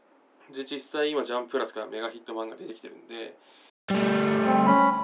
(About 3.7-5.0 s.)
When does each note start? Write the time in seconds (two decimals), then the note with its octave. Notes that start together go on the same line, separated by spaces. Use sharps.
3.90 G3 A3
4.46 C4
4.66 C#4 B5